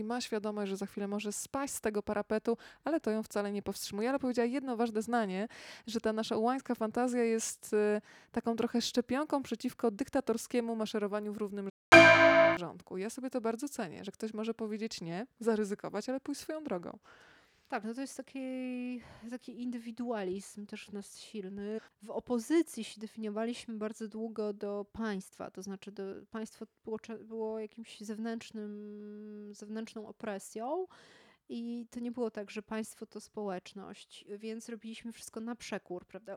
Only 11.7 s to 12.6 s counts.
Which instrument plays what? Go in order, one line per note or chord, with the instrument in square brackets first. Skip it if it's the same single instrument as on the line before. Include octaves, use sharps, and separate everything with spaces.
[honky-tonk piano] A1 E4 G6 D7